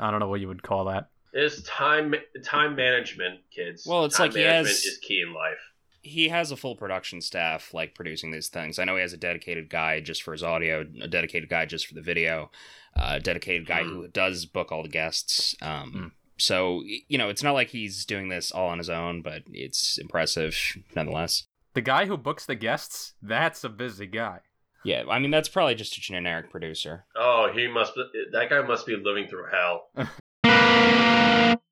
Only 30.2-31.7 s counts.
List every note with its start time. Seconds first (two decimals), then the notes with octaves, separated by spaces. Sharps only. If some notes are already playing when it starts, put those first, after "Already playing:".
30.44 A#3 B4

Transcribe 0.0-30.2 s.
I don't know what you would call that. It's time time management, kids. Well, it's time like he management has- is key in life. he has a full production staff like producing these things. I know he has a dedicated guy just for his audio, a dedicated guy just for the video, uh, a dedicated guy who does book all the guests. Um, So you know, it's not like he's doing this all on his own, but it's impressive nonetheless. The guy who books the guests, that's a busy guy. Yeah, I mean that's probably just a generic producer. Oh, he must. Be, that guy must be living through hell.